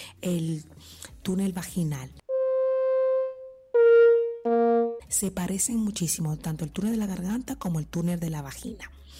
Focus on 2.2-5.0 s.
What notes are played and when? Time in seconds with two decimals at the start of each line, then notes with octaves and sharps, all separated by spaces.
2.31 C5
3.75 A#4
4.46 A#3